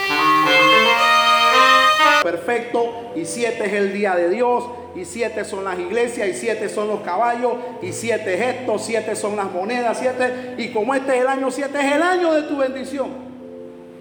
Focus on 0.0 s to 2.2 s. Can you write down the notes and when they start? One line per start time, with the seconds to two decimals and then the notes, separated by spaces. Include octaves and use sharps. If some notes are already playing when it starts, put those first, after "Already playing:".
Already playing: G4
0.09 D3
0.18 D#3
0.45 D3 C5
0.57 D#3
0.72 A3
0.84 A#3
0.98 D#5
1.52 C4
1.99 D#4
2.05 D4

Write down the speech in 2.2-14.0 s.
perfecto y 7 es el día de Dios y 7 son las iglesias y 7 son los caballos y 7 es esto, 7 son las monedas, 7 y como este es el año 7 es el año de tu bendición.